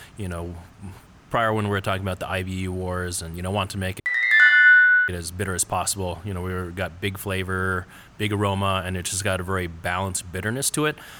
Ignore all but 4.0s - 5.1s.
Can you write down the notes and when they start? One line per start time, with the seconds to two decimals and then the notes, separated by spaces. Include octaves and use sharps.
4.06 B6
4.14 A#6
4.23 C7
4.31 A6
4.40 F#6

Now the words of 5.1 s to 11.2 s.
it as bitter as possible. You know, we were, got big flavor, big aroma, and it just got a very balanced bitterness to it.